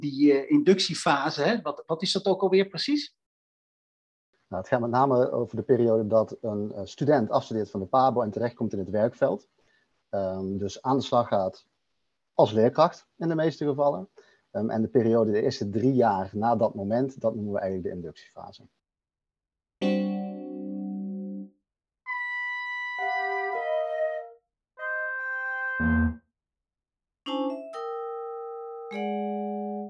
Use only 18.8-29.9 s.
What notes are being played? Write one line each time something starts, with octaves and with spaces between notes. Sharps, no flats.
G3 C4 D4 F#4
B5
G4 F5 F#5
A#4 D#5 F5
C5 D#5
G5
E2 A#3
C#4 D4 E4 C5 G#5 A5
E5
A#4 G5 D#6 E6
G#3 G#4 D5 F#5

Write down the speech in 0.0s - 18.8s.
Die inductiefase, hè? Wat, wat is dat ook alweer precies? Nou, het gaat met name over de periode dat een student afstudeert van de PABO en terechtkomt in het werkveld. Um, dus aan de slag gaat als leerkracht in de meeste gevallen. Um, en de periode, de eerste drie jaar na dat moment, dat noemen we eigenlijk de inductiefase.